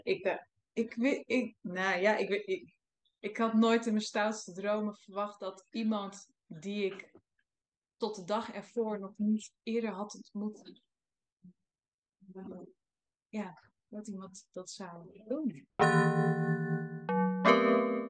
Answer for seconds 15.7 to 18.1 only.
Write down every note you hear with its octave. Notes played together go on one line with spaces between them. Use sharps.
D#3 E3 A#3 G4 F#6 A6
F#3
A3 B3 C4 G4 A#4 B4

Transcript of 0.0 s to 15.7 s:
Ik, eh, ik, ik, ik, nou ja, ik, ik, ik had nooit in mijn stoutste dromen verwacht dat iemand die ik tot de dag ervoor nog niet eerder had ontmoet. Ja, dat iemand dat zou doen.